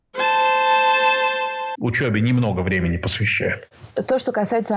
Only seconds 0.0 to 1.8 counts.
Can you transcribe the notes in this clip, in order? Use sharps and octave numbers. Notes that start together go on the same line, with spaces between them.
C5 A5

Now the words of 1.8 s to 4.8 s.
учебе немного времени посвящают. То, что касается